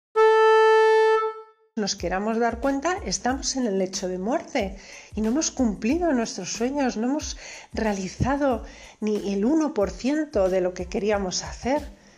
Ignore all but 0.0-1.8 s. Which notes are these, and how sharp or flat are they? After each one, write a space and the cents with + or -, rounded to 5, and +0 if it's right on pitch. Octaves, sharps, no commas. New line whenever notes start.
A4 +0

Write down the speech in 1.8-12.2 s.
nos queramos dar cuenta, estamos en el lecho de muerte y no hemos cumplido nuestros sueños, no hemos realizado ni el 1% de lo que queríamos hacer.